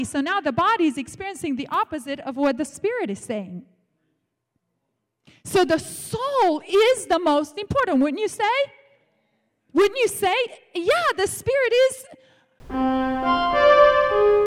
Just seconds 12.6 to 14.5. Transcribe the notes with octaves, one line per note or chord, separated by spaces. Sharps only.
C4
F5 C6
C5 D5
G#4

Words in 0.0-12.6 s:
So now the body is experiencing the opposite of what the spirit is saying. So the soul is the most important, wouldn't you say? Wouldn't you say? Yeah, the spirit is